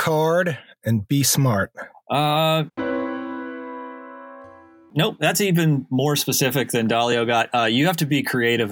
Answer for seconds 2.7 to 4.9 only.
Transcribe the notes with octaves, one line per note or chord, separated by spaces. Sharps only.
C4 E4 B4 C#5